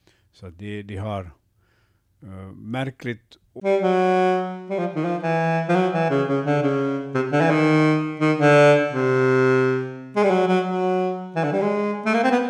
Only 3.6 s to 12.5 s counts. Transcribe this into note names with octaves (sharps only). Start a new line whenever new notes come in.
G3
F#3
G3
F3
D#3
F3
E3
F3
F#3
E3
C#3
C#3
D3
C#3
C3
D3
E3
D#3
D#3
D3
C3
G#3
G3
F#3
F#3
F#3
E3
D3
G3
G#3
A3
A#3
C4
B3